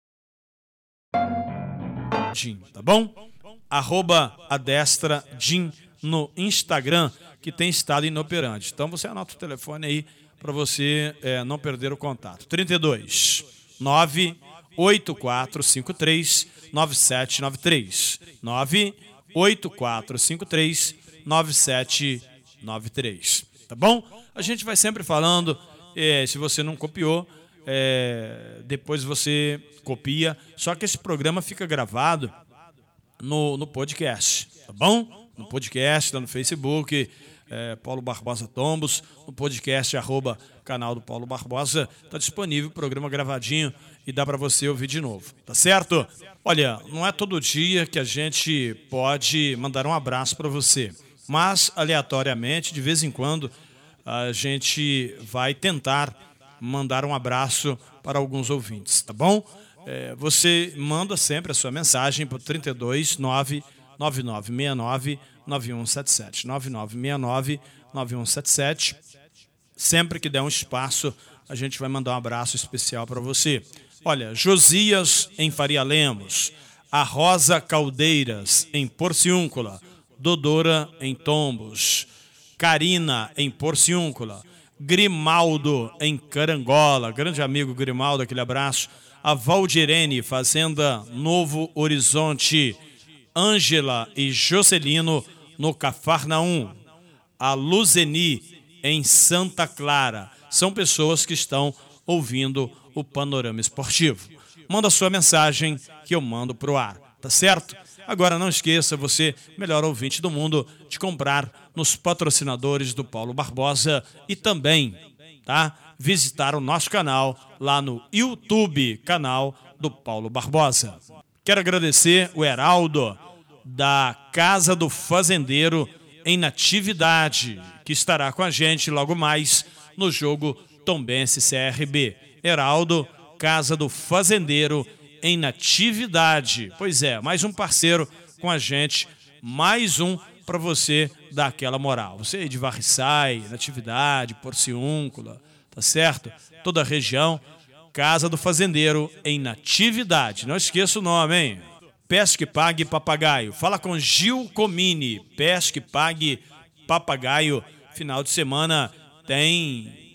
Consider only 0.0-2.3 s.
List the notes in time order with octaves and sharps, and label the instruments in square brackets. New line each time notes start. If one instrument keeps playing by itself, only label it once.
[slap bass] F#2 A#3 B3 [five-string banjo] F5
[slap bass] F#1 G#2
F1 B1 A2
B1 E2
[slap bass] G#2 [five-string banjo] A3 A#5